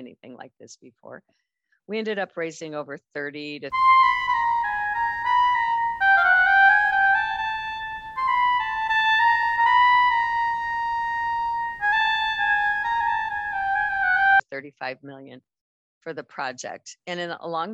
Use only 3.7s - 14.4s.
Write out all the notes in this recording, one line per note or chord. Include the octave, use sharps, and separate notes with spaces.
C6
B5
B5
A#5
G#5
A#5
B5
A#5
G5
F5
F#5
G5
G#5
G5
A5
A5
C6
B5
A5
A5
A#5
A#5
B5
A#5
G#5
A5
G#5
A#5
G#5
A5
G#5
G5
G#5
G5
F#5
G5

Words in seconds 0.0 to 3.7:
anything like this before. We ended up raising over 30 to